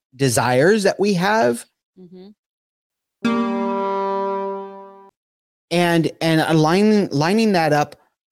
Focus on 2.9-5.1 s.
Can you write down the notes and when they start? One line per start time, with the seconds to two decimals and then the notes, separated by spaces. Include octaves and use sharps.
3.25 G3 A#3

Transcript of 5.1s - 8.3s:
and and aligning lining that up